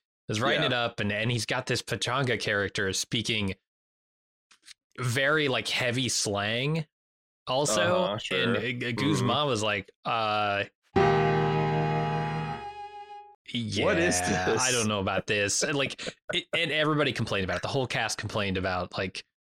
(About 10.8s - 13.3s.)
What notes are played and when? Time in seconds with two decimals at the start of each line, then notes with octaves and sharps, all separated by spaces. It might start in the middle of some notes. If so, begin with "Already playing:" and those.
10.96 C#2 A#2 D#3 G4 G#4 G#5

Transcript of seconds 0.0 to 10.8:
is writing Yeah. it up, and and he's got this Pachanga character speaking very like heavy slang. Also, Uh-huh, sure. and uh, Guzman was like, uh.